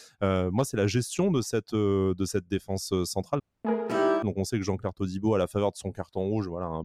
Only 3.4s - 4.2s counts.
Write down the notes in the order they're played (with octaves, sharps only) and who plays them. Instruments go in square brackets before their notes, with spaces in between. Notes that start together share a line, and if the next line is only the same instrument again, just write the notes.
[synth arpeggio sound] A3 G#4 A#4
[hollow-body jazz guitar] G3 D#4 E4 [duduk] G4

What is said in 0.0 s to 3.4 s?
moi c'est la gestion de cette de cette défense centrale.